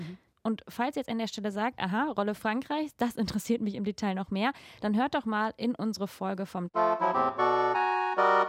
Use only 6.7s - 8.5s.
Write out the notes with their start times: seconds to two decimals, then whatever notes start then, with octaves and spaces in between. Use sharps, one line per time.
6.75 F3 A3 F4 A4
7.01 F3 F#3 E4
7.14 E2 A2 C4 G4
7.38 B2 F#4 A4 D5 C#6
7.74 F#4 G#5 A#5
8.17 G3 F#4 A#4 D5 D#5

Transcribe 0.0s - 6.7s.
Mhm. Und falls jetzt an der Stelle sagt, aha, Rolle Frankreichs, das interessiert mich im Detail noch mehr, dann hört doch mal in unsere Folge vom